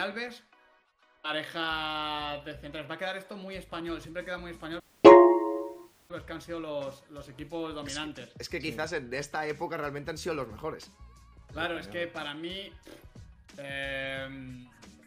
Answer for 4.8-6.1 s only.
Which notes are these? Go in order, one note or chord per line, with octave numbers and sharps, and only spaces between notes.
E4 F4 G#4 C#5 A#5 C6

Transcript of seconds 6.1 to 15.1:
pero es que han sido los, los equipos dominantes. Es que quizás en esta época realmente han sido los mejores. Claro, es que para mí. Eh,